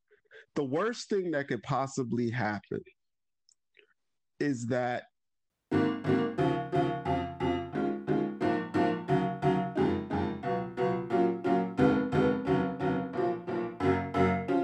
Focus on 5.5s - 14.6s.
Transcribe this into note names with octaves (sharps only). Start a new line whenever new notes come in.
G#1 G#2 D#3 A#3
G#1 G#2 D#3 A#3
D#2 C#3 F3
D#2 C#3 F3
F2 C#3 F3
F2 C#3 F3
D#2 D#3 G#3 C#4 F4
D#2 D#3 G#3 C#4 F4
A#1 G#2 F3 A#3
A#1 G#2 F3 A#3
D#2 C#3 F#3
D#2 C#3 F#3
F#1 F2 D#3 G#3 D#4
F#1 F2 D#3 G#3 D#4
C#2 B2 F#3
C#2 B2 F#3
A#2 F#3 C#4 F4
A#2 F#3 C#4 F4
F1 D#2 D#3 G#3 B3
F1 D#2 D#3 G#3 B3
F1 D#2 C#3 F#3 C#4
F1 D#2 C#3 F#3 C#4
B1 A#2 F3
B1 A#2 F3
F#2 C#3 F#3 A#3 C#4
F#2 C#3 F#3 A#3 C#4
F3 C#4 F4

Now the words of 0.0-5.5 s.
the worst thing that could possibly happen is that